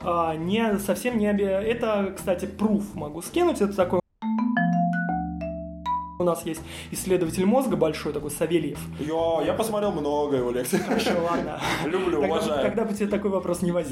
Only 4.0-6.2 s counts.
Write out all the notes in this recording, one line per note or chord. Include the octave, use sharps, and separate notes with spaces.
A3
B3
F3
F5
F#6
D2
E5
B5